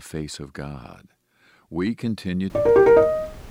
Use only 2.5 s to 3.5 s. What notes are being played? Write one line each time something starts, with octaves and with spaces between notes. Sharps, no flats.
D5
A#4
G4
A#4
D#5